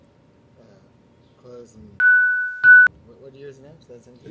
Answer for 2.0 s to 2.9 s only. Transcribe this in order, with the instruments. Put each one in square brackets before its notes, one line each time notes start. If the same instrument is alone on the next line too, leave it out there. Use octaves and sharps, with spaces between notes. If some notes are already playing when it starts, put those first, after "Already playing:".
Already playing: [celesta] F#6
F#6